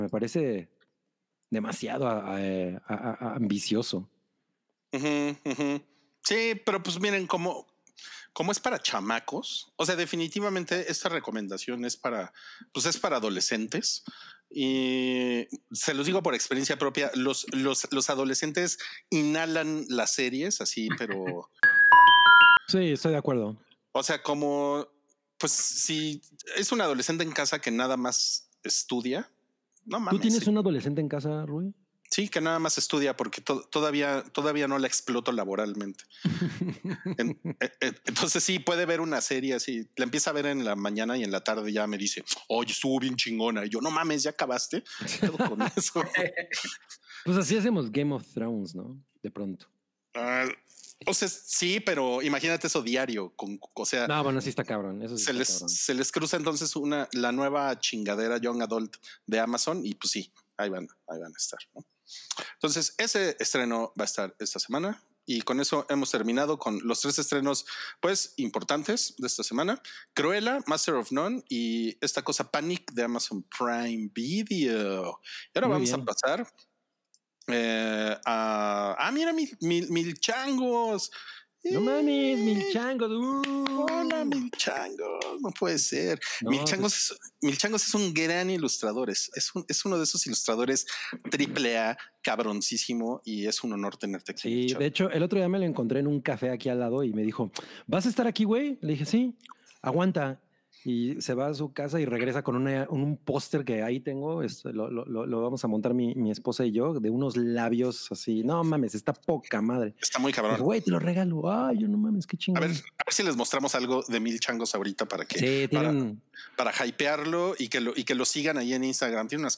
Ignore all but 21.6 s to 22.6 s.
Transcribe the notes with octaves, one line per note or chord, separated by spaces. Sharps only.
G#6
B5
G7
F6
F7